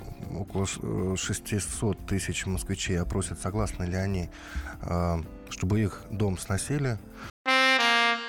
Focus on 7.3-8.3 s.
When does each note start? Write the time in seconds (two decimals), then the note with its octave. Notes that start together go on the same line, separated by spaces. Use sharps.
7.48 C4
7.79 A#3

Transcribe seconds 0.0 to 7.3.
около 600 э, тысяч москвичей опросят, согласны ли они, а, чтобы их дом сносили.